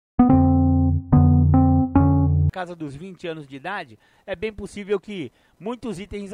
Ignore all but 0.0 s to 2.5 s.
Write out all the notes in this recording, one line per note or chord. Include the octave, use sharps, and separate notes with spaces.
B3
F2 D3 C4
F2 D3 B3
C4
F2 D3 C#4